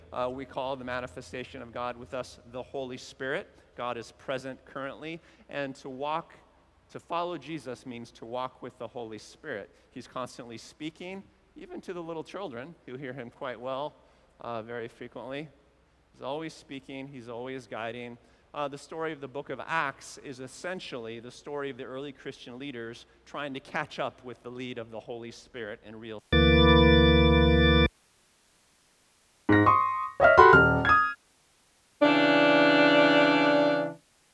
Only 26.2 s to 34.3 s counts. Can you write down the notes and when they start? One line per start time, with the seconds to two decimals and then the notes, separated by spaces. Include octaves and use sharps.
26.32 D2 E3 A#3 B4 D6 A6
29.49 G#2 A#6
29.66 C6 C#6 D#6
30.20 C#5 D#5 E5 F6
30.38 F#4 G4 A4 B5 C6
30.53 D#1 F6
30.85 D#6 G#6
32.02 C#3 E3 D4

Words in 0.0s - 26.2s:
Uh, we call the manifestation of God with us the Holy Spirit. God is present currently, and to walk to follow Jesus means to walk with the Holy Spirit. He's constantly speaking, even to the little children who hear him quite well uh, very frequently. He's always speaking, he's always guiding. Uh, the story of the book of Acts is essentially the story of the early Christian leaders trying to catch up with the lead of the Holy Spirit in real